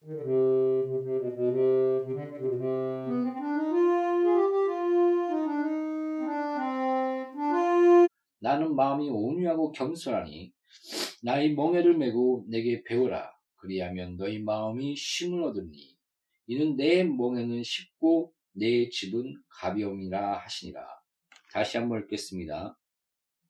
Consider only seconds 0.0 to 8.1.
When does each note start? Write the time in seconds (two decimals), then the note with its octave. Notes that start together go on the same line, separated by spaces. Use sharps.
0.04 D#3
0.13 D3
0.21 C3
0.84 C3
1.00 C3
1.16 B2
1.32 B2
1.48 C3
2.01 C3
2.12 D3
2.28 D3
2.37 C3
2.45 B2
2.55 C3
3.06 B3
3.22 C4
3.33 C4
3.39 D4
3.54 D#4
3.71 F4
4.24 G#4
4.34 G4
4.49 G4
4.65 F4
5.29 D#4
5.44 D4
5.60 D#4
6.19 C4
6.24 D4
6.55 C4
7.35 D4
7.51 F4